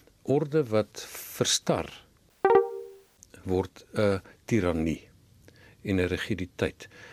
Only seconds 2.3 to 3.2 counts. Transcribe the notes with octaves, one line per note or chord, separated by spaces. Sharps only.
G4
A#4
G4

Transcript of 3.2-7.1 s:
word 'n tirannie en 'n rigiditeit